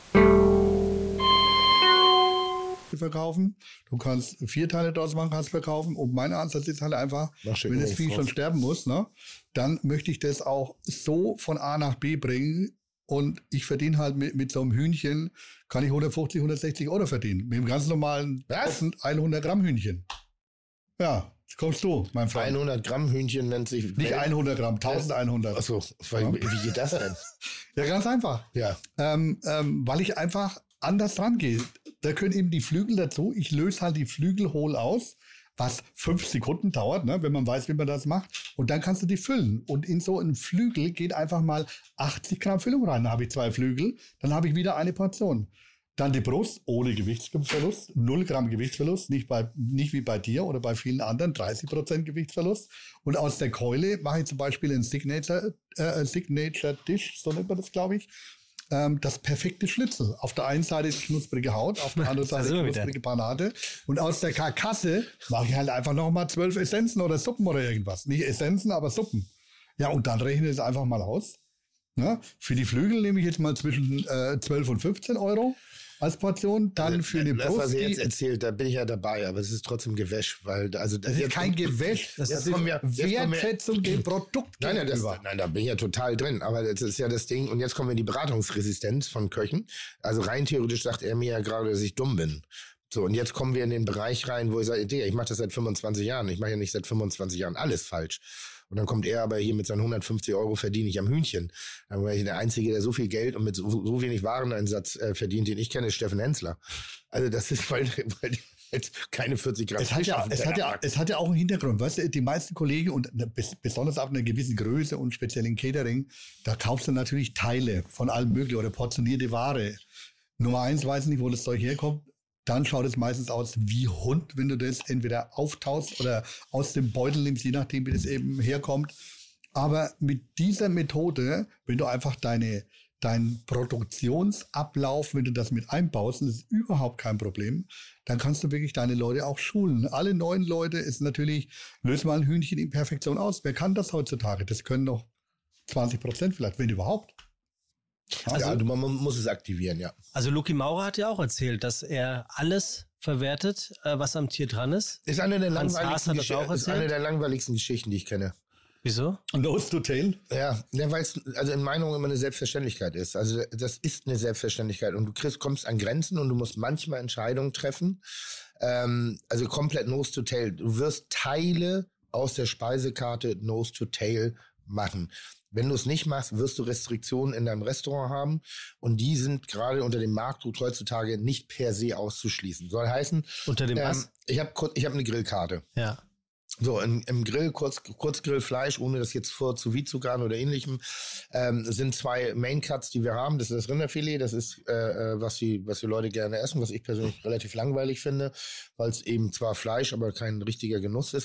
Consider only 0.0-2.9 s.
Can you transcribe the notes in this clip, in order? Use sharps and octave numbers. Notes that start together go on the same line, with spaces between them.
E1 G3 A3
C6
F#4